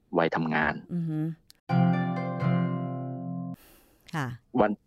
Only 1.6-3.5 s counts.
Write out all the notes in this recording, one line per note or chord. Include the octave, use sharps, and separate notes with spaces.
C3 F3 C4 G5
D5
C5
C3 F3 C4 C5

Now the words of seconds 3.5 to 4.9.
ค่ะวัน